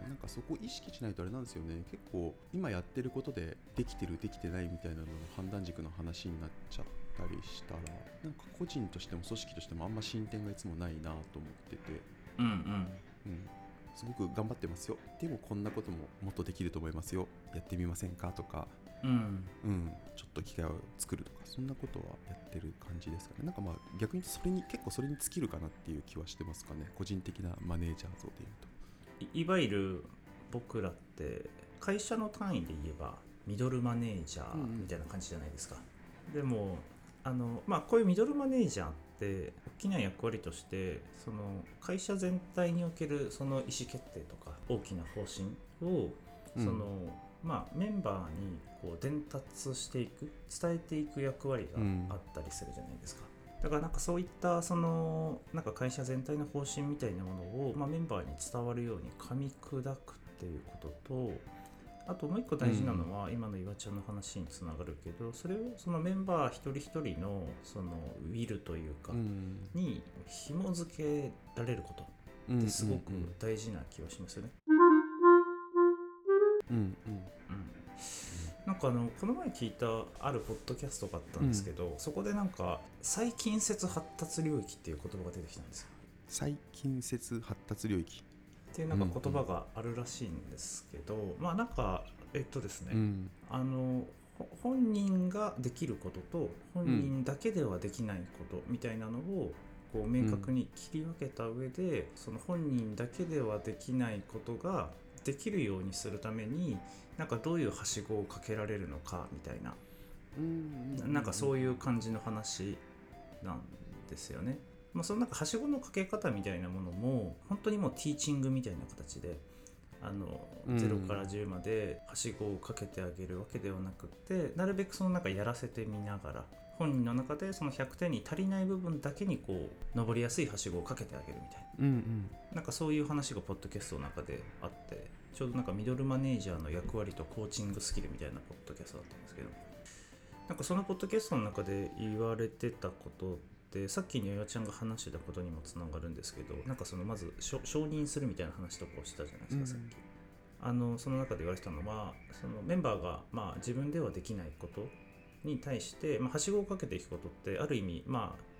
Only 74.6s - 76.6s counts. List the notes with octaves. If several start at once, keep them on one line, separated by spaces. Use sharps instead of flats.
D#4
F4
D#4
F4
F4
G4
G#4